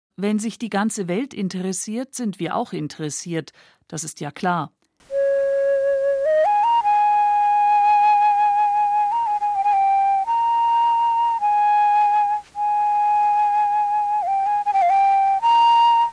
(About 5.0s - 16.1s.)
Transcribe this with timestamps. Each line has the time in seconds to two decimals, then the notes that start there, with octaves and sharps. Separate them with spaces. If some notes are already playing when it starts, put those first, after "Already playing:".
5.11 C#5
6.26 D#5
6.45 G#5
6.64 A#5
6.84 G#5
9.12 A#5
9.27 G#5
9.41 G#5
9.55 G5
9.64 G#5
9.73 G5
10.27 A#5
11.41 G#5
12.56 G#5
14.23 F5
14.27 G5
14.46 G#5
14.66 G#5
14.73 G5
14.82 F5
14.90 G5
15.42 A#5